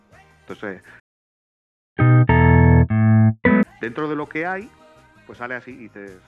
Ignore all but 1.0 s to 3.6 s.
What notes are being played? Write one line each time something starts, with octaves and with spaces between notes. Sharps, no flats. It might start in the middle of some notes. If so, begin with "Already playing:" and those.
B2 D#4 G4
E2 B2 E4 A4 A#5
A2
F#3 G#3 A3 B3 B4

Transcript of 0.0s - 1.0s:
Entonces,